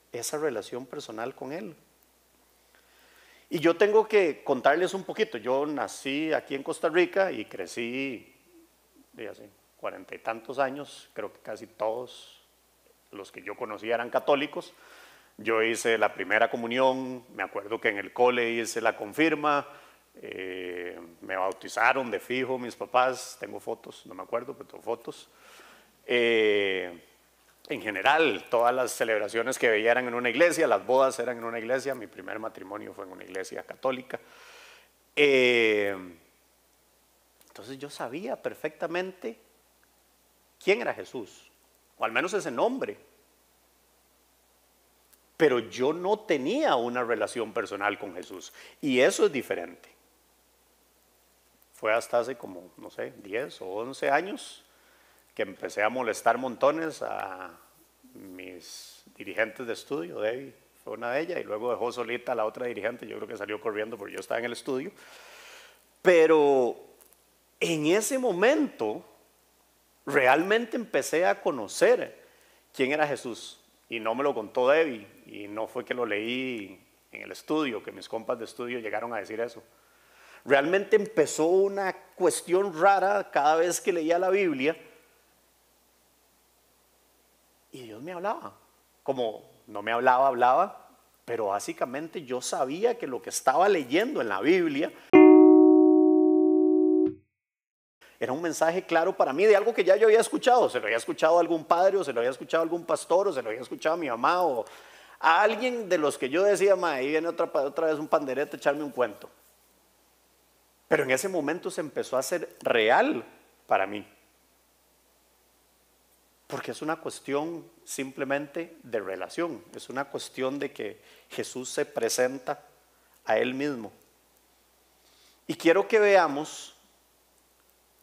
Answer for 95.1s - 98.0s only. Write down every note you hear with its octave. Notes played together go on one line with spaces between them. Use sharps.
D#4 F#4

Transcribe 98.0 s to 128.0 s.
era un mensaje claro para mí de algo que ya yo había escuchado. Se lo había escuchado a algún padre, o se lo había escuchado a algún pastor, o se lo había escuchado a mi mamá, o a alguien de los que yo decía, ma, ahí viene otra, otra vez un panderete echarme un cuento. Pero en ese momento se empezó a hacer real para mí. Porque es una cuestión simplemente de relación, es una cuestión de que Jesús se presenta a Él mismo. Y quiero que veamos